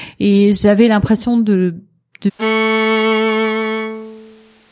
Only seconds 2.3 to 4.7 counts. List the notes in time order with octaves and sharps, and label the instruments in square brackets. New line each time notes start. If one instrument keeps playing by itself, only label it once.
[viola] A3 C#6